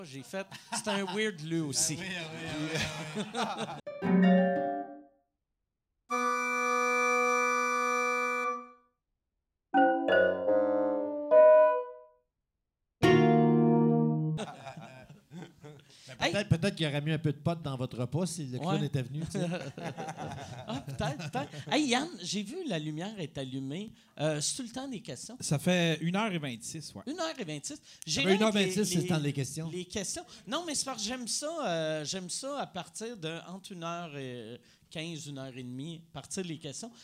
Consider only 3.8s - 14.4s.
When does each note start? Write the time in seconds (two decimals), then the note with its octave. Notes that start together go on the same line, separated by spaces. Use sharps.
3.87 D5
4.02 F#3 G#3 A3 B3 G4
4.22 C#5 F5 F6 A6 A#6
4.37 G5
4.56 D4
6.11 B3 D6
9.74 C#4 E4 C5
10.08 F#2 C5 D#5
10.47 G#2 D4
11.31 B4 D#5
13.03 D#3 A#3 F4 F#4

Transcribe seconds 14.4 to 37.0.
Hey, Peut-être peut qu'il y aurait mis un peu de pote dans votre repas si le clown Ouais. était venu. tu sais. Ah, peut-être, peut-être. Hey, Yann, j'ai vu la lumière est allumée. Euh, c'est tout le temps des questions? Ça fait 1h26, ouais. 1h26. J'ai Ça fait l'air que 1h26, c'est le temps des questions. Les questions. Non, mais c'est parce que j'aime ça. euh, j'aime ça à partir de entre 1h15, 1h30, partir les questions.